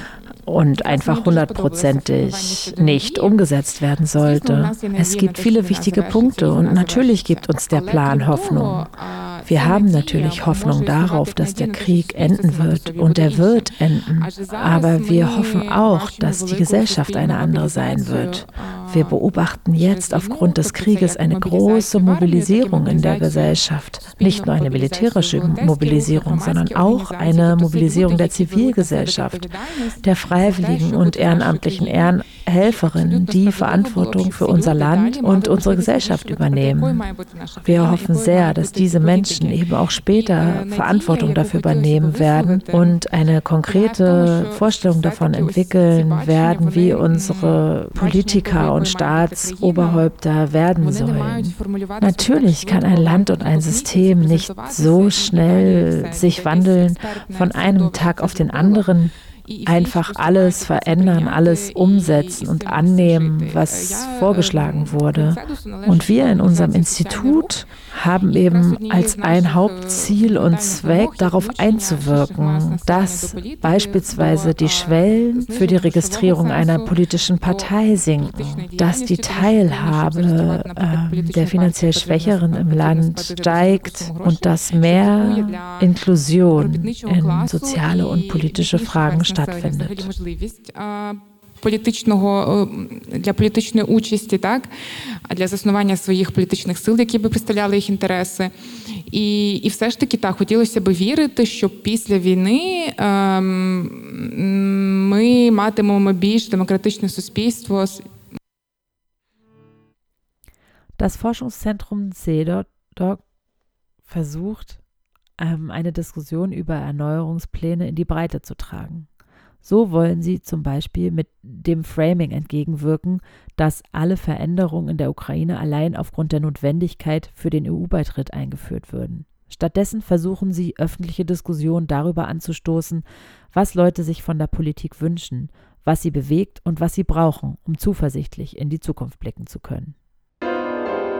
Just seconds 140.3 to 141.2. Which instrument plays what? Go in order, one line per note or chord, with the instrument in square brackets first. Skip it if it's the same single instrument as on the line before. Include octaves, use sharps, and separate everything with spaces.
[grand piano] B3 F4 C5 [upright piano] D#4
[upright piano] D#4
D4
G#4
[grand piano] B3 F4 C5 [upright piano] G4